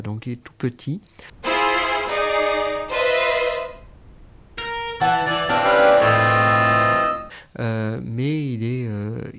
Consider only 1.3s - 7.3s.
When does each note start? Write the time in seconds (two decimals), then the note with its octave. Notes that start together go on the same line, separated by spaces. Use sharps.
1.44 E4 F4 G#4 C5 G#5
2.07 D#4 G#4 D5 D#5
2.90 F4 B4 C5 D#5 E5
4.58 A#4
5.01 E3 F#5 A5
5.27 E3 D5
5.49 E3 C4 D4 F5
5.65 C#4 G4 B4 F5
6.01 A2 F4 D#5 E6